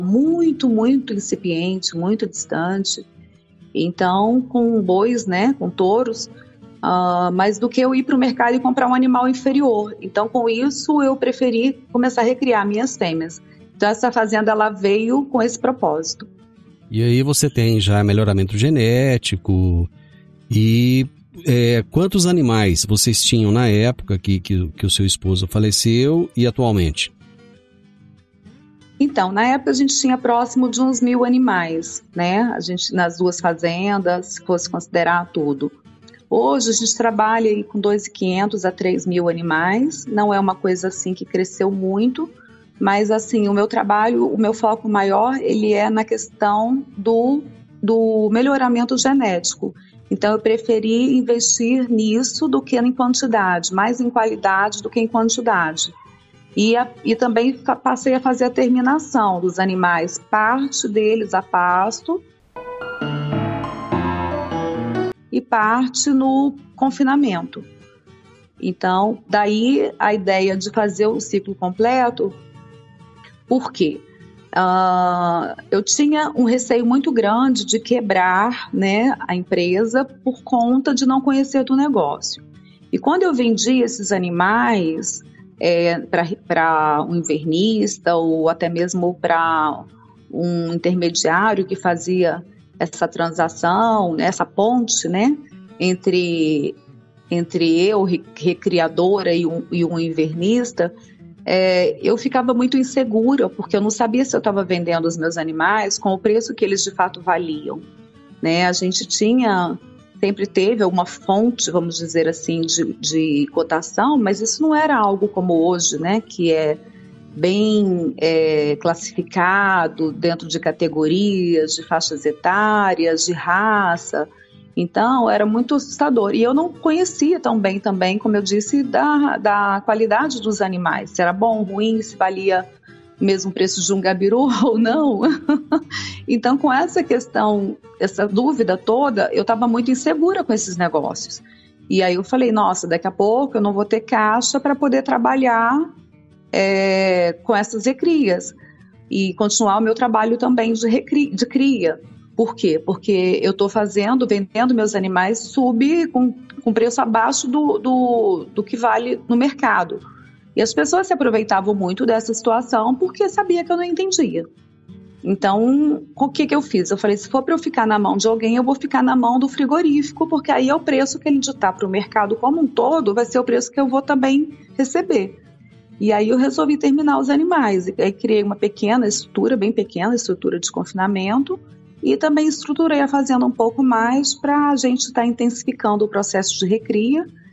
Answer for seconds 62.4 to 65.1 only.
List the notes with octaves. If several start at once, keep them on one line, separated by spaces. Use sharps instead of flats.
B4
F6
D3
A1
C6
F2
D4
E3
A#2
F#4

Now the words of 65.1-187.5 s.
e parte no confinamento. Então, daí a ideia de fazer o ciclo completo, por quê? Uh, eu tinha um receio muito grande de quebrar né, a empresa por conta de não conhecer do negócio. E quando eu vendi esses animais é, para um invernista ou até mesmo para um intermediário que fazia essa transação, essa ponte, né, entre entre eu, recriadora, e um, e um invernista, é, eu ficava muito insegura, porque eu não sabia se eu estava vendendo os meus animais com o preço que eles de fato valiam. Né? A gente tinha sempre teve alguma fonte, vamos dizer assim, de, de cotação, mas isso não era algo como hoje, né, que é bem é, classificado dentro de categorias, de faixas etárias, de raça. Então, era muito assustador. E eu não conhecia tão bem também, como eu disse, da, da qualidade dos animais. Se era bom, ruim, se valia mesmo preço de um gabiru ou não. então, com essa questão, essa dúvida toda, eu estava muito insegura com esses negócios. E aí eu falei, nossa, daqui a pouco eu não vou ter caixa para poder trabalhar é, com essas recrias e continuar o meu trabalho também de, recri, de cria. Por quê? Porque eu estou fazendo, vendendo meus animais sub com, com preço abaixo do, do, do que vale no mercado. E as pessoas se aproveitavam muito dessa situação porque sabia que eu não entendia. Então, o que, que eu fiz? Eu falei: se for para eu ficar na mão de alguém, eu vou ficar na mão do frigorífico, porque aí é o preço que ele ditar para o mercado como um todo, vai ser o preço que eu vou também receber. E aí eu resolvi terminar os animais. E aí criei uma pequena estrutura, bem pequena, estrutura de confinamento, e também estruturei a fazenda um pouco mais para a gente estar tá intensificando o processo de recria